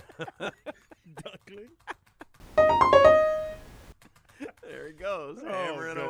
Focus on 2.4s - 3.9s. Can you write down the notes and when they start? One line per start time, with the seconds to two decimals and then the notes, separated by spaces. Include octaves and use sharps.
2.58 D#5
2.69 A#5
2.81 C6
2.93 C#5
3.05 D#5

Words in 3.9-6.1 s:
There he goes, Oh, hammering goodness.